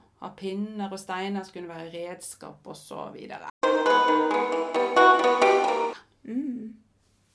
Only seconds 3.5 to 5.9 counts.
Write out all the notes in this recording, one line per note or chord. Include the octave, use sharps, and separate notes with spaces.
D#3 C5
G#3 B3 B4
D#3
G#3 B3
E3
G3 B3
E3 F#4
G3
B3
B2 G4
G3
A#3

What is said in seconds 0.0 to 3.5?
ha pinner og steiner som kunne være redskap osv.